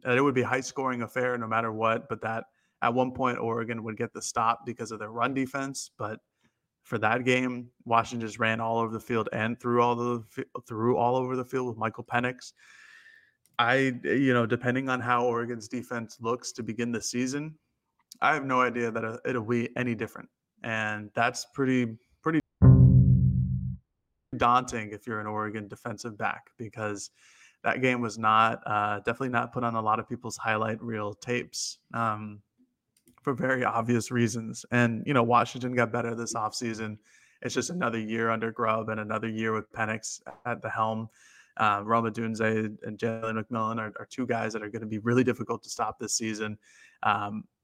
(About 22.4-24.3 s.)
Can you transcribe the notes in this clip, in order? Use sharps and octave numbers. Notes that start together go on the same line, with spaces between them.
F1 B1 C3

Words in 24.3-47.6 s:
daunting if you're an Oregon defensive back because that game was not uh, definitely not put on a lot of people's highlight reel tapes um, for very obvious reasons. And you know, Washington got better this offseason. It's just another year under Grubb and another year with Penix at the helm. Uh, Rome Odunze and Jalen McMillan are, are, two guys that are going to be really difficult to stop this season. Um,